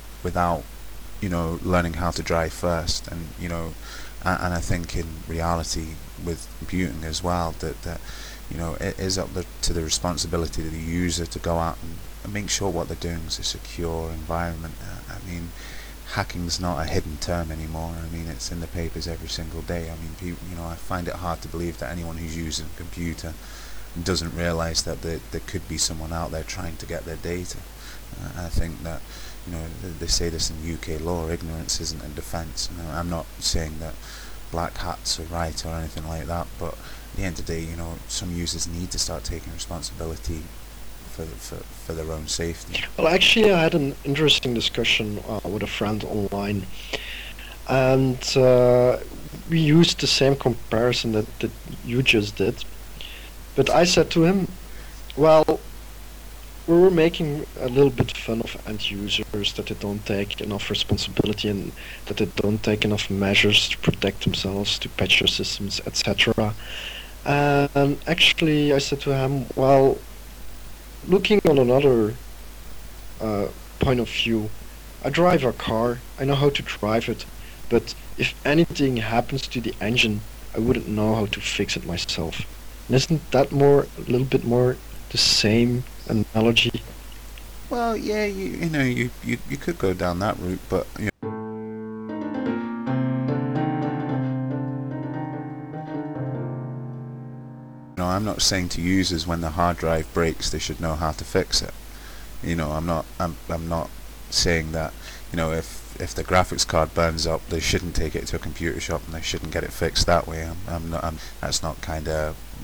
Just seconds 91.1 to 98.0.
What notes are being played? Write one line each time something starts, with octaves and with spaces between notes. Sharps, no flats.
A2 A3
D#4
D4
C4
A#2 A#3
C3 C4
D3 D4
D#3 D#4
D3 D4
D4
C3 C4
D3 D4
D#4
D4
D#3 D#4
D3 D4
D#3 D#4
D#4
D3 D4
C3 C4
A#2 A#3